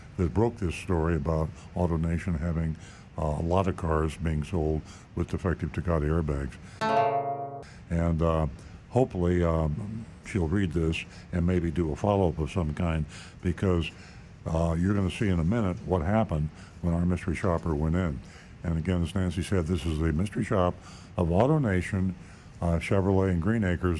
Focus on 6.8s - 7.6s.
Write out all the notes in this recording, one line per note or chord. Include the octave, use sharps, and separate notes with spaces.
A3
C#3
A#2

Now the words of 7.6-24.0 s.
And uh, hopefully um, she'll read this and maybe do a follow up of some kind because you're going to see in a minute what happened when our mystery shopper went in. And again, as Nancy said, this is a mystery shop of AutoNation, uh, Chevrolet, and Greenacres.